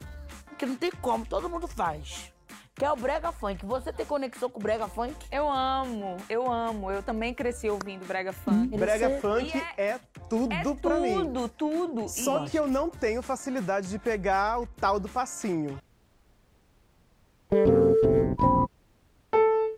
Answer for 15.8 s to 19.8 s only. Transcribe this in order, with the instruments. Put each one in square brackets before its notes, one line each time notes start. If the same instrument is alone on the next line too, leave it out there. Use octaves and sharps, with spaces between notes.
[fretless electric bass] G3 [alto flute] A4
[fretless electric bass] F#2 C3 A#3
F#1 B1 C3
[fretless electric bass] E1 A#1 C4 [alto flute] B5
[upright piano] A4